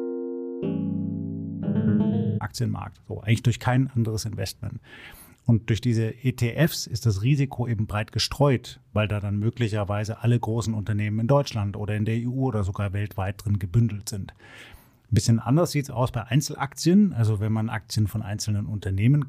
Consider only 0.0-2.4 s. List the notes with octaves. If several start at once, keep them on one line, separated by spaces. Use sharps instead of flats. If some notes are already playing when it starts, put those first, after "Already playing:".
Already playing: C4 F4 A#4
G2 E3 G3 A3 C#4
G#2 C#3 E3 G3 G#3
A2 A3
G#2 G#3
A2 A3
A#2 A#3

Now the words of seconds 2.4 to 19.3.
Aktienmarkt. So eigentlich durch kein anderes Investment. Und durch diese ETFs ist das Risiko eben breit gestreut, weil da dann möglicherweise alle großen Unternehmen in Deutschland oder in der EU oder sogar weltweit drin gebündelt sind. Ein bisschen anders sieht es aus bei Einzelaktien, also wenn man Aktien von einzelnen Unternehmen